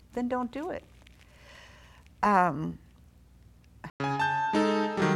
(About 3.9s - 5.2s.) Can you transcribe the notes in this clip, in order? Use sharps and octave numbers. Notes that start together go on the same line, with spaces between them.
C#3 G#5
A5 G6
G#3 D#4 A4
D#3 F#3 G3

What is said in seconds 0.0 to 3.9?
Then don't do it. Um,